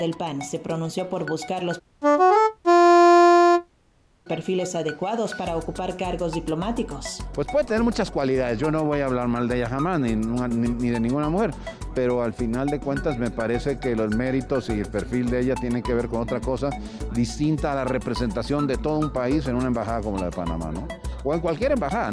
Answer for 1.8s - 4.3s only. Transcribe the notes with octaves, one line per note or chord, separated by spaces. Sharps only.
D4
F#4
G#4
A4
F4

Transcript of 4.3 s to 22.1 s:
perfiles adecuados para ocupar cargos diplomáticos. Pues puede tener muchas cualidades. Yo no voy a hablar mal de ella jamás, ni, ni de ninguna mujer, pero al final de cuentas me parece que los méritos y el perfil de ella tienen que ver con otra cosa distinta a la representación de todo un país en una embajada como la de Panamá, ¿no? O en cualquier embajada,